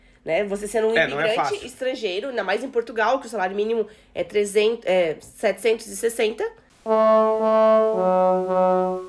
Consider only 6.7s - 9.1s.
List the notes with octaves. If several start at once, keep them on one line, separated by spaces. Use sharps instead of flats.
A3
A3
F#3
F#3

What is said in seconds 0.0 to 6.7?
Né? Você sendo um É, é imigrante fácil. estrangeiro, ainda mais em Portugal, que o salário mínimo é, 300, é 760,